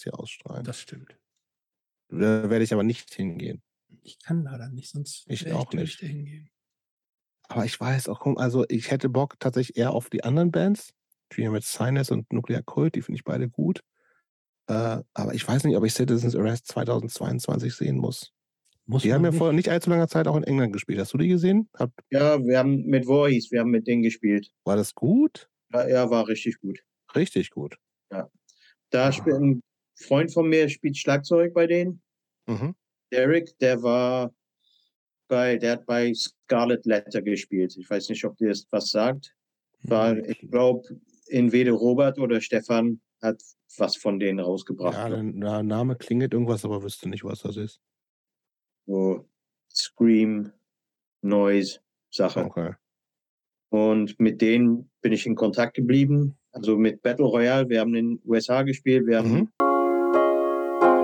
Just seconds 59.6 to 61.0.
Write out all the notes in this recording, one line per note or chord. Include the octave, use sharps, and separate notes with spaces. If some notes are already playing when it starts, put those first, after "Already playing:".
Already playing: C#4 F4 G#4
C#4 G#4 D#5
G#3 C4 F4 G#4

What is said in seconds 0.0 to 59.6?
hier ausstrahlen. Das stimmt. Da werde ich aber nicht hingehen. Ich kann leider nicht, sonst ich auch ich nicht hingehen. Aber ich weiß auch, also ich hätte Bock tatsächlich eher auf die anderen Bands, wie mit Sinus und Nuclear Cult, die finde ich beide gut. Äh, aber ich weiß nicht, ob ich Citizens Arrest 2022 sehen muss. muss die haben ja vor nicht allzu langer Zeit auch in England gespielt. Hast du die gesehen? Hab ja, wir haben mit Voorhees, wir haben mit denen gespielt. War das gut? Ja, ja war richtig gut. Richtig gut. Ja. Da ah. spielt ein Freund von mir spielt Schlagzeug bei denen. Mhm. Derek, der war bei, der hat bei Scarlet Letter gespielt. Ich weiß nicht, ob dir das was sagt. War, ich glaube, entweder Robert oder Stefan hat was von denen rausgebracht. Ja, der Name klingelt irgendwas, aber wüsste nicht, was das ist. So Scream, Noise, Sache. Okay. Und mit denen bin ich in Kontakt geblieben. Also mit Battle Royale. Wir haben in den USA gespielt. Wir haben mhm.